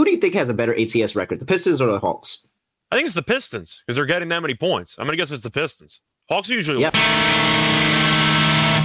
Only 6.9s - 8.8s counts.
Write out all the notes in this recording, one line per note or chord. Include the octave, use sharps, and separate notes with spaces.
D#3 A3